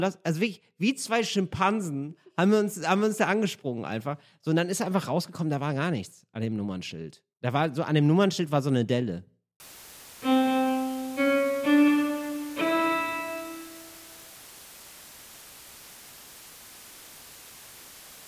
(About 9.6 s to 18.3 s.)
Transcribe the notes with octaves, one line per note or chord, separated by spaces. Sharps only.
C4
C#4
D4
E4